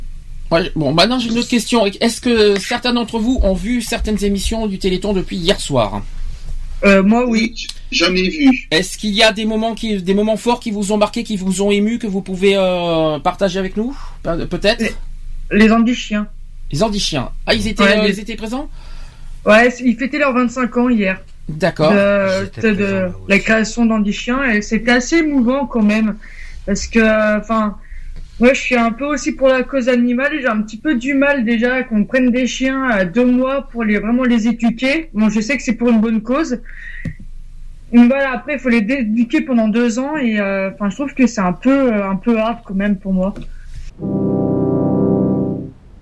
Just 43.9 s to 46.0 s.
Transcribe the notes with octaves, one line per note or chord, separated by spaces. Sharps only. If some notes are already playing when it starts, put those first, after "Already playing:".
G2 C3 D#3 E3 F#3 G3